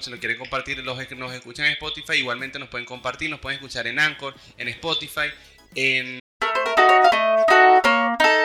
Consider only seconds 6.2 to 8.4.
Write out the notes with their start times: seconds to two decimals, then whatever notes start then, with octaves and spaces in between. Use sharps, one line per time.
6.42 A3 A#4
6.55 C5
6.66 A#4
6.77 D#4 F#4 A4
6.89 C#5
7.04 F5
7.12 A3 D#5
7.48 D#4 F#4 A4
7.84 A#3 C#5
8.20 D#4 A4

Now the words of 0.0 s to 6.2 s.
si lo quieren compartir. Los que nos escuchan en Spotify, igualmente nos pueden compartir. Nos pueden escuchar en Anchor, en Spotify, en,